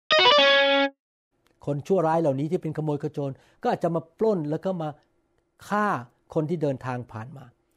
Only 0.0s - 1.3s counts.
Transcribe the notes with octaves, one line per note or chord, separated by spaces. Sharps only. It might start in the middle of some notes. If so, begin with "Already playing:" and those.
D#5
F#4
B4
D5
C#4